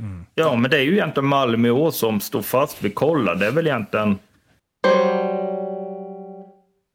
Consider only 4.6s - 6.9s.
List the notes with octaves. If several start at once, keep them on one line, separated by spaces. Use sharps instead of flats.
F#3 G3 C5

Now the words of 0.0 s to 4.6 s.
Ja, men det är ju egentligen Malmö i år som står fast vid kolla. Det är väl egentligen